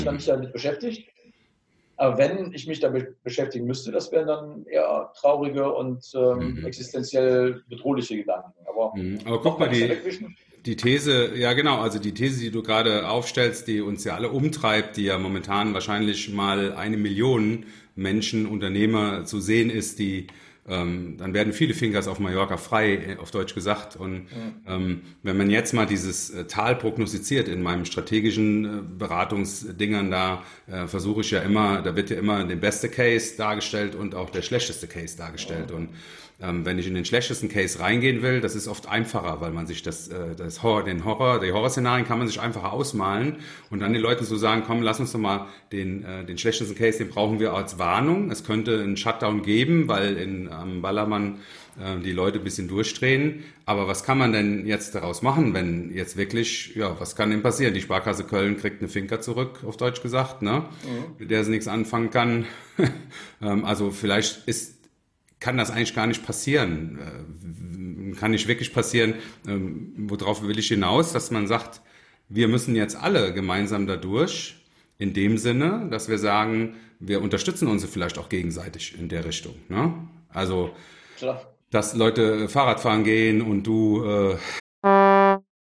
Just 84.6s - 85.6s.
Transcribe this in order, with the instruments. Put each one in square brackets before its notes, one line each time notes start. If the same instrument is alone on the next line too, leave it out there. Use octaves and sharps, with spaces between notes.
[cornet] G3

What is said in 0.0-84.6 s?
dann nicht damit beschäftigt. Aber wenn ich mich damit beschäftigen müsste, das wären dann eher traurige und ähm, mhm. existenziell bedrohliche Gedanken. Aber, mhm. Aber guck mal, die, die These, ja genau, also die These, die du gerade aufstellst, die uns ja alle umtreibt, die ja momentan wahrscheinlich mal eine Million Menschen, Unternehmer zu sehen ist, die ähm, dann werden viele Fingers auf Mallorca frei, äh, auf Deutsch gesagt. Und ähm, wenn man jetzt mal dieses äh, Tal prognostiziert in meinem strategischen äh, Beratungsdingern, da äh, versuche ich ja immer, da wird ja immer der beste Case dargestellt und auch der schlechteste Case dargestellt. Und ähm, wenn ich in den schlechtesten Case reingehen will, das ist oft einfacher, weil man sich das, äh, das Horror, den Horror, die Horrorszenarien kann man sich einfach ausmalen und dann den Leuten so sagen, komm, lass uns doch mal den, äh, den schlechtesten Case, den brauchen wir als Warnung. Es könnte einen Shutdown geben, weil in ähm, Ballermann äh, die Leute ein bisschen durchdrehen. Aber was kann man denn jetzt daraus machen, wenn jetzt wirklich, ja, was kann denn passieren? Die Sparkasse Köln kriegt eine Finker zurück, auf Deutsch gesagt, ne? Mhm. Mit der sie nichts anfangen kann. ähm, also vielleicht ist kann das eigentlich gar nicht passieren. Äh, kann nicht wirklich passieren. Ähm, worauf will ich hinaus, dass man sagt, wir müssen jetzt alle gemeinsam dadurch, in dem Sinne, dass wir sagen, wir unterstützen uns vielleicht auch gegenseitig in der Richtung. Ne? Also, Klar. dass Leute Fahrrad fahren gehen und du äh,